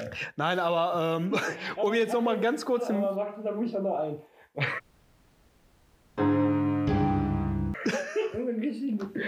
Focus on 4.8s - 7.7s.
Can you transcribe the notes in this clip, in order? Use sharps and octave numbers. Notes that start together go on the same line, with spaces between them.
G#2 D3 D#4 G#4 C5
C#2 G2 E3 G4 G#4